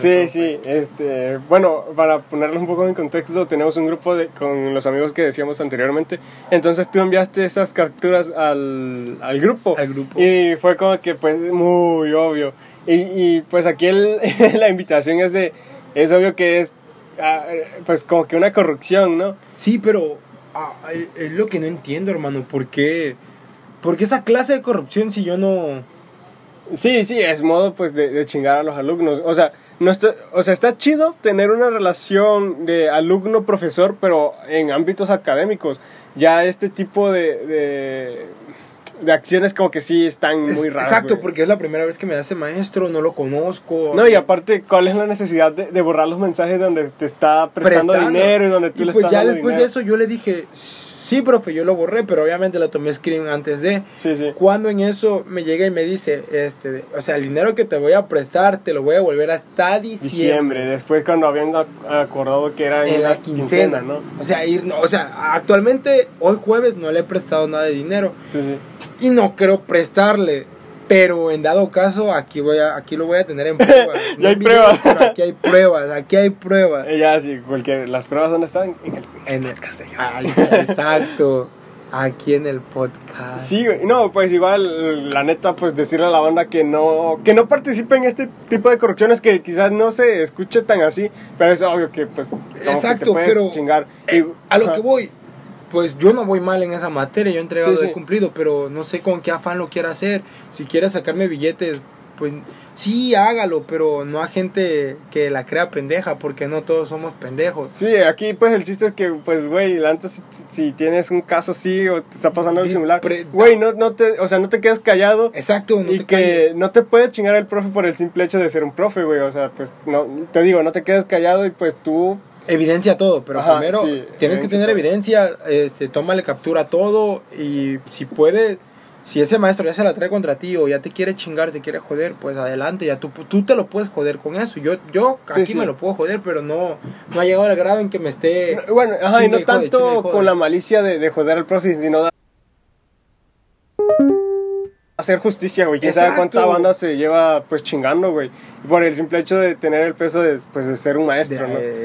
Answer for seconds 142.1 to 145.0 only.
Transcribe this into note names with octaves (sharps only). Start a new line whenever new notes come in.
G#4
D#5
C#4
G4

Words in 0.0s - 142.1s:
Sí, sí, este, bueno, para ponerlo un poco en contexto, tenemos un grupo de, con los amigos que decíamos anteriormente, entonces tú enviaste esas capturas al, al grupo. Al grupo. Y fue como que, pues, muy obvio. Y, y pues aquí el, la invitación es de, es obvio que es, ah, pues, como que una corrupción, ¿no? Sí, pero ah, es lo que no entiendo, hermano, ¿por qué? Porque esa clase de corrupción si yo no... Sí, sí, es modo pues de, chingar a los alumnos. O sea, no está, o sea, está chido tener una relación de alumno-profesor, pero en ámbitos académicos. Ya este tipo de, de, acciones como que sí están muy raras. Exacto, porque es la primera vez que me hace maestro, no lo conozco. No, y aparte, ¿cuál es la necesidad de, borrar los mensajes donde te está prestando, dinero y donde tú le pues estás ya después de eso yo le dije Sí, profe, yo lo borré, pero obviamente lo tomé screen antes de. Sí, sí. Cuando en eso me llega y me dice, este, o sea, el dinero que te voy a prestar te lo voy a volver hasta diciembre. Diciembre, después cuando habían acordado que era en, la, quincena, ¿no? O sea, ir, o sea, actualmente hoy jueves no le he prestado nada de dinero. Sí, sí. Y no quiero prestarle. Pero en dado caso, aquí voy a, aquí lo voy a tener en prueba. ya hay pruebas. aquí hay pruebas, aquí hay pruebas. Ya, sí, cualquier, las pruebas dónde están? En el, en el castellano. exacto. aquí en el podcast. Sí. No, pues igual, la neta, pues decirle a la banda que no, que no participe en este tipo de corrupciones que quizás no se escuche tan así, pero es obvio que, pues, Exacto, pero chingar. Eh, a lo que voy, pues yo no voy mal en esa materia, yo he entregado, he cumplido, pero no sé con qué afán lo quiera hacer. Si quiere sacarme billetes, pues sí, hágalo, pero no a gente que la crea pendeja, porque no todos somos pendejos. Sí, aquí pues el chiste es que, pues, güey, antes si, tienes un caso así o te está pasando algo similar, güey, no, no te, o sea, no te quedes callado. Exacto, no Y que no te puede chingar el profe por el simple hecho de ser un profe, güey, o sea, pues, no, te digo, no te quedes callado y pues tú evidencia todo, pero primero tienes que tener evidencia, este, tómale captura a todo y si puede, si ese maestro ya se la trae contra ti o ya te quiere chingar, te quiere joder, pues adelante, ya tú, tú te lo puedes joder con eso. Yo, yo aquí me lo puedo joder, pero no, no ha llegado al grado en que me esté. Bueno, ajá, y no tanto con la malicia de, de, joder al profe, sino de